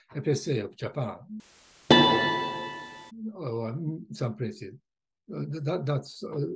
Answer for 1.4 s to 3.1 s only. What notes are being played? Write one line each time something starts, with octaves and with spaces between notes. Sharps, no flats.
A5 B5